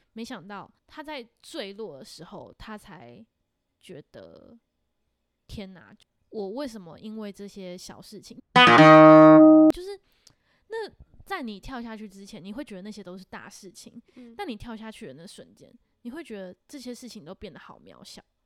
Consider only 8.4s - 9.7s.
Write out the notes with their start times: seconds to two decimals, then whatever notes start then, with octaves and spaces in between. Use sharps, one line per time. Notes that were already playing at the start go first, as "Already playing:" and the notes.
8.56 B3
8.67 A#2
8.78 D#3